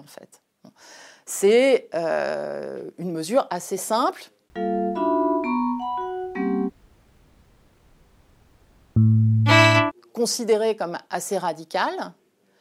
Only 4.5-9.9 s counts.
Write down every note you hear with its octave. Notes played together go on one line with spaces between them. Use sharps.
G3 A#3 F4 A4 F5
D4 D#4 F4 F#4 E5 B5
B3 A#5 C#6
F#5 B5
F#4 F#5
G3 A#3 C4 C#4 G4 F#5
A2
D4 E4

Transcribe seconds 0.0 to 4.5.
en fait. C'est une mesure assez simple